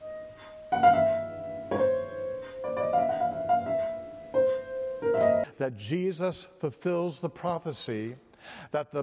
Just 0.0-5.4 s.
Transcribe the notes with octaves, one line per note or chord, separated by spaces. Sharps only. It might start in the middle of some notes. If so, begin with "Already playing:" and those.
Already playing: D#5
F#5
F5
E5
C#5
C5
D5
D5
D#5
F5
E5
F#5
F5
E5
F5
E5
C5
A#4
E5
D#5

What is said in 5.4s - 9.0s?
that Jesus fulfills the prophecy that the